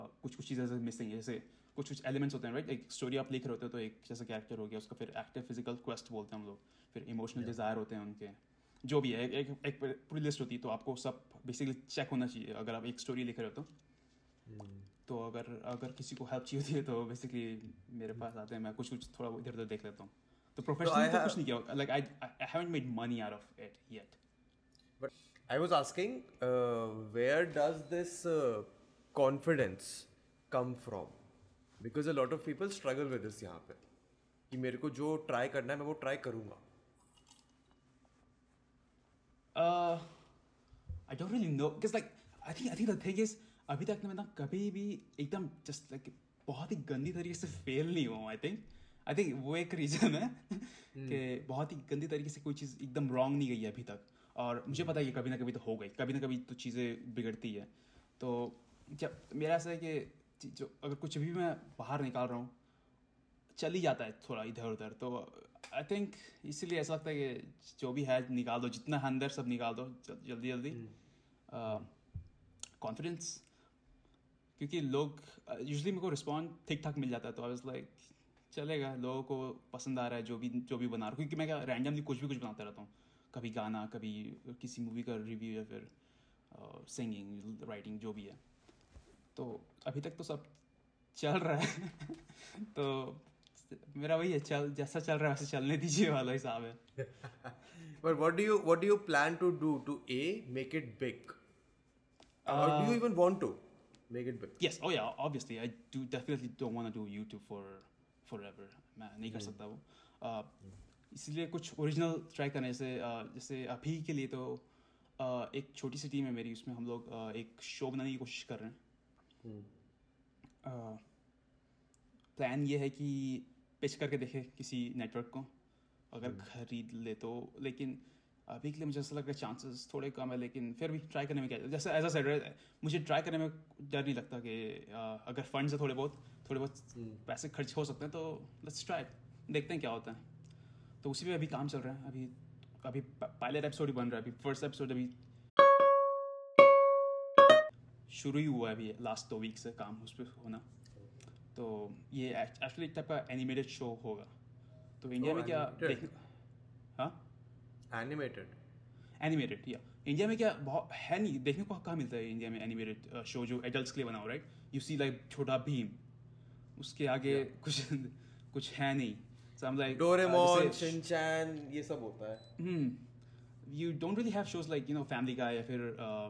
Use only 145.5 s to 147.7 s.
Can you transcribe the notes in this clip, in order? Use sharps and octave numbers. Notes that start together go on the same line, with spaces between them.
C#5
C#5
C#5
C#5
D#5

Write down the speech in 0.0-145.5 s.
कुछ कुछ चीज़ें मिसिंग है जैसे कुछ कुछ एलिमेंट्स होते हैं राइट एक स्टोरी आप लिख रहे होते हो तो एक जैसा कैरेक्टर हो गया उसका फिर एक्टिव फ़िज़िकल क्वेस्ट बोलते हैं हम लोग फिर इमोशनल डिज़ायर होते हैं उनके जो भी है एक एक, एक पूरी लिस्ट होती है तो आपको सब बेसिकली चेक होना चाहिए अगर आप एक स्टोरी लिख रहे हो तो। तो अगर अगर किसी को हेल्प चाहिए होती है तो बेसिकली मेरे पास आते हैं मैं कुछ कुछ थोड़ा इधर उधर देख लेता हूँ। तो प्रोफेशनली तो कुछ नहीं किया like I I haven't made money out of it yet But I was asking, uh, where does this uh, confidence come from? Because a lot of people struggle with this यहाँ पे कि मेरे को जो ट्राई करना है मैं वो ट्राई करूँगा Uh, I don't really know because like I think I think the thing is अभी तक ना मैं ना कभी भी एकदम just like बहुत ही गंदी तरीके से फेल नहीं हुआ आई थिंक आई थिंक वो एक रीजन है कि बहुत ही गंदी तरीके से कोई चीज़ एकदम रॉन्ग नहीं गई है अभी तक और मुझे पता है कि कभी ना कभी तो हो गई कभी ना कभी तो चीज़ें बिगड़ती है। तो जब मेरा ऐसा है कि जो अगर कुछ भी मैं बाहर निकाल रहा हूँ चल ही जाता है थोड़ा इधर उधर। तो आई थिंक इसीलिए ऐसा लगता है कि जो भी है निकाल दो जितना है अंदर सब निकाल दो जल- जल्दी जल्दी। कॉन्फिडेंस uh, क्योंकि लोग यूजली मेरे को रिस्पॉन्ड ठीक ठाक मिल जाता है तो आई वाज लाइक चलेगा लोगों को पसंद आ रहा है जो भी जो भी बना रहा हूँ। क्योंकि मैं क्या रैंडमली कुछ भी कुछ बनाता रहता हूँ। कभी गाना कभी किसी मूवी का रिव्यू या फिर सिंगिंग राइटिंग जो भी है तो अभी तक तो सब चल रहा है तो मेरा वही है चल जैसा चल रहा है वैसे चलने दीजिए वाला हिसाब है But what do you what do you plan to do to a make it big? or do you even want to make it big? yes oh yeah obviously I do definitely don't want to do YouTube for forever मैं नहीं कर सकता वो uh, इसलिए कुछ original try करने से जैसे अभी के लिए तो एक छोटी सी टीम है मेरी उसमें हम लोग एक शो बनाने की कोशिश कर रहे हैं। प्लान ये है कि पिच करके देखे किसी नेटवर्क को। अगर खरीद ले तो लेकिन अभी के लिए मुझे ऐसा लग रहा है चांसेस थोड़े कम है लेकिन फिर भी ट्राई करने में क्या जैसे एज अ सेड मुझे ट्राई करने में डर नहीं लगता कि अगर फंड्स है थोड़े बहुत थोड़े बहुत पैसे खर्च हो सकते हैं तो लेट्स ट्राई देखते हैं क्या होता है। तो उसी पे अभी काम चल रहा है। अभी अभी पायलट एपिसोड ही बन रहा है। अभी फ़र्स्ट एपिसोड अभी